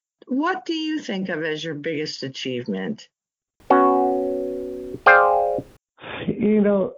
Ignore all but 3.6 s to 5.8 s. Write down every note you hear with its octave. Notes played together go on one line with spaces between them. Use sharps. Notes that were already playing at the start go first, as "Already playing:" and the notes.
B3 C#4 F#4
G#4 C5 D5 F5 G5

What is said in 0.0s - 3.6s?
What do you think of as your biggest achievement?